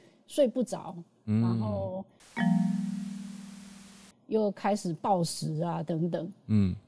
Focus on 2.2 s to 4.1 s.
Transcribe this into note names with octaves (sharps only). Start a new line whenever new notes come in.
F3 G3 A#3